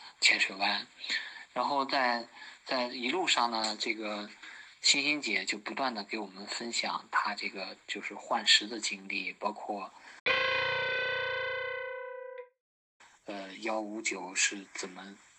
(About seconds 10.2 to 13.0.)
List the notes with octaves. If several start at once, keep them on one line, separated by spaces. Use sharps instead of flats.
B4 C5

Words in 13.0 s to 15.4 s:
呃幺五九是怎么，